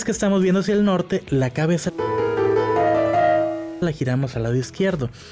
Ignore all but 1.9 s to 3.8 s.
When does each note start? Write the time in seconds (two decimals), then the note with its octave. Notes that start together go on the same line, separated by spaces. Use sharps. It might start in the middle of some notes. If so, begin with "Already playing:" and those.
Already playing: E3
1.98 A2 A4 B4
2.18 G#4 A#4
2.37 A2 G4 A4
2.56 A4 B4
2.76 E3 D#5 F5
2.94 D5 E5
3.06 E5
3.13 E3 D#5 F5